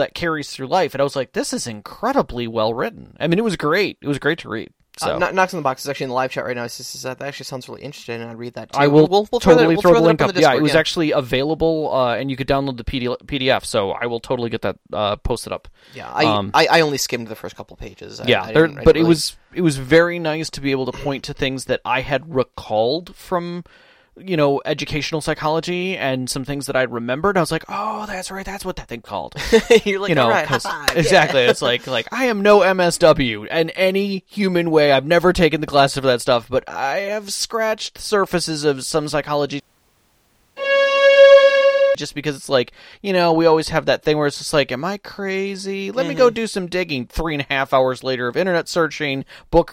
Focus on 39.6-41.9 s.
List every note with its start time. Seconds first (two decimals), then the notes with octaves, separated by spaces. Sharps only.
40.60 C#5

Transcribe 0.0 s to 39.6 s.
that carries through life. And I was like, this is incredibly well written. I mean, it was great. It was great to read. So Uh, Kno- Knox on the box is actually in the live chat right now. It's just, that actually sounds really interesting, and I'd read that too. I will We'll, we'll throw that- totally we'll throw, that the link up. the yeah, it was actually available, uh, and you could download the PDF. So I will totally get that uh, posted up. Yeah, I, um, I I only skimmed the first couple pages. I, yeah, I there, but didn't it was it was very nice to be able to point to things that I had recalled from you know educational psychology and some things that I remembered. I was like, oh, that's right, that's what that thing called. You're like you know, right, 'cause- haha, yeah." exactly. It's like like I am no MSW in any human way. I've never taken the class for that stuff, but I have scratched the surfaces of some psychology